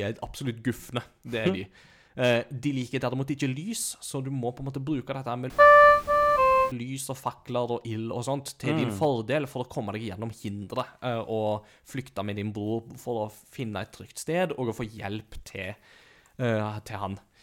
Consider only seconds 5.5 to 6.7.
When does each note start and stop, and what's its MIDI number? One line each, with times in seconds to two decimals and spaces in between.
5.58 5.95 74
6.08 6.35 74
6.38 6.64 72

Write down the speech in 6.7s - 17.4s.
lys og fakler og ild og sånt til din fordel for å komme deg gjennom hindre eh, og flykte med din bror for å finne et trygt sted og å få hjelp til, eh, til han.